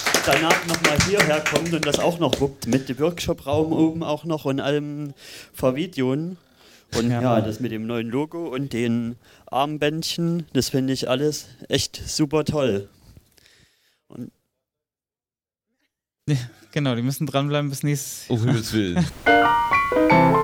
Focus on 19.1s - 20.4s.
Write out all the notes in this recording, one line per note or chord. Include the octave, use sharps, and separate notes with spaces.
D4 A#4 F5 F#6 C7
A#5 D6 F6
C#6 B6 D7
D#4 B4
C3 E3 C5 A5 C#7
A4 A5 C6